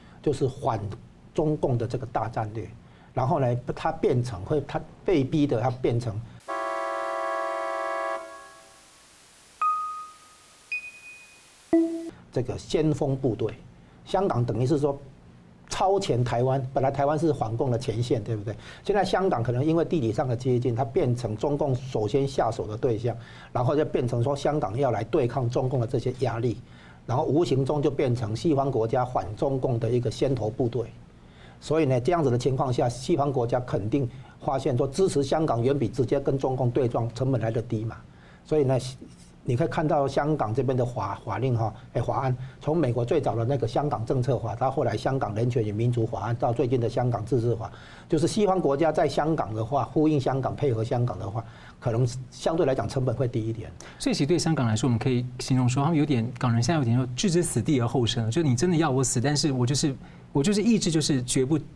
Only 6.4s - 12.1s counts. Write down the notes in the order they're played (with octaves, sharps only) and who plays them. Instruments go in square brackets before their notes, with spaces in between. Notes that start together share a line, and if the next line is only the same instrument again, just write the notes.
[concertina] E4 F4 G4 C#5
[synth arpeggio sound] D#6
D#7
E4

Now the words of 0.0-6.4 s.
就是反中共的这个大战略。然后呢，它变成会，它被逼的要变成